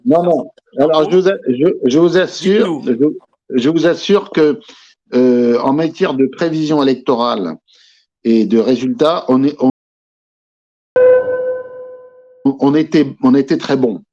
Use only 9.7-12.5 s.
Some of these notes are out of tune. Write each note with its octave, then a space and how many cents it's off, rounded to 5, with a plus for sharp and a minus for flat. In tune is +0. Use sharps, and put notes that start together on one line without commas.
B4 +45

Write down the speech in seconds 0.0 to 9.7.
Non, non. Alors je vous, assure, je, vous assure que euh, en matière de prévision électorale et de résultats, on,